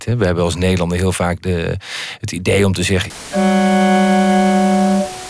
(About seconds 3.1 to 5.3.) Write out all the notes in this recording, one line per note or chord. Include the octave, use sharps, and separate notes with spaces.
F#3 G3